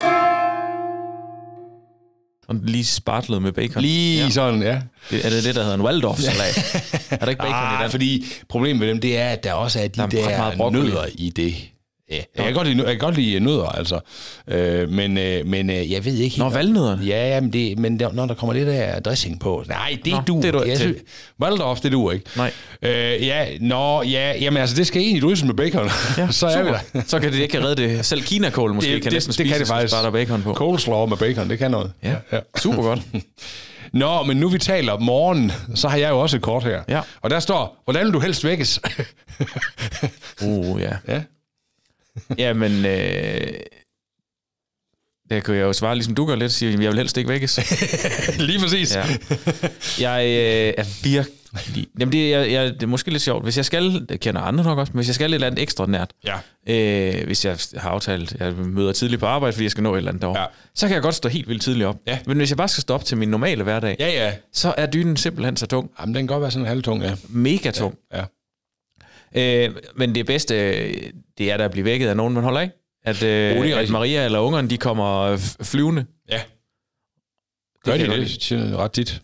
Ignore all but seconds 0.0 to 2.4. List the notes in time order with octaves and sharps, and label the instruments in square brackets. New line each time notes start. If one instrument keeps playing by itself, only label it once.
[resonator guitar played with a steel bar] A#2 E4 F4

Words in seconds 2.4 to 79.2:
Og lige spartlet med bacon. Lige ja. sådan, ja. Det, er det det, der hedder en Waldorf-salat? er der ikke bacon i Ah, den? fordi problemet med dem, det er, at der også er de Der der, er nødder i det. Ja, jeg kan godt lide, jeg kan godt lide nødder, altså. Øh, men, øh, men øh, jeg ved ikke Nå, valnødderne? Ja, men, det, men der, når der kommer det der dressing på. Nej, det Nå, du. det du ikke til. Waldorf, det du ikke. Nej. Øh, ja, nå, ja, jamen altså, det skal egentlig drysse med bacon. Ja, så er vi der. Så kan det ikke redde det. Selv kinakål måske Det, kan det, næsten det, spise, kan det faktisk. Bare der bacon på. Coleslaw med bacon, det kan noget. Ja, ja. super godt. Nå, men nu vi taler om morgen, så har jeg jo også et kort her. Ja. Og der står, hvordan vil du helst vækkes? Uh, ja. ja. Jamen, øh, der kan jeg jo svare, ligesom du gør lidt, sige, jeg vil helst ikke vækkes. Lige præcis. Ja. Jeg øh, er virkelig... Jamen, det er, jeg, det er måske lidt sjovt. Hvis jeg skal, det kender andre nok også, men hvis jeg skal et eller andet ekstraordinært, Ja. øh, hvis jeg har aftalt, jeg møder tidligt på arbejde, fordi jeg skal nå et eller andet derovre, Ja. så kan jeg godt stå helt vildt tidligt op. Ja. Men hvis jeg bare skal stå op til min normale hverdag, Ja, ja. så er dynen simpelthen så tung. Jamen, den kan godt være sådan en halvtung, ja. Mega tung. Ja. Øh, men det bedste, det er da at blive vækket af nogen, man holder af. At, øh, Oh, det er at. Maria eller ungerne, de kommer flyvende. Ja. Gør kan de jeg det, det ret tit?